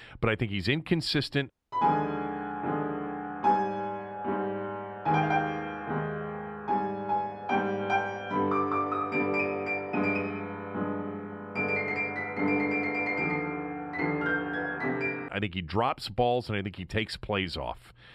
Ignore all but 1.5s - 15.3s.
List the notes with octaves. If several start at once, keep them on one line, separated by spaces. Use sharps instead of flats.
B5
D#2 D3 F3 G#3 G#5
D#2 D3 F3 G#3
G#2 G3 G#5
G#2 G3
D#2 D#3 G#3 G#5
G5
F5
G5
D#2 D#3 G#3
G#2 G3 G#5
G#5
G#2 G3 G5
G5
G2 D3 G3 B5
D6
D6
D#6
G2 D3 G3 D7
D7
D#7
D7
G2 F3 G#3 D#7
D7
D#7
G2 F3 G#3
G2 D3 G#3 D7
D7
C7
C7
D7
B6
G2 D3 G#3 C7
D7
C7
D7
C7
D7
C7
D#2 D3 F3 D7
C7
B6
D#2 D3 F3 C7
F6
G6
G#6
D2 C3 F3 B6
D7